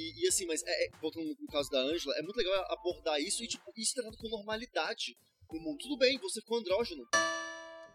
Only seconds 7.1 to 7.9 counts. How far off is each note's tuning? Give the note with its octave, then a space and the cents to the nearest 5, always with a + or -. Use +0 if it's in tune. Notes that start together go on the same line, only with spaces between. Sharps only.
E4 -10 D5 -20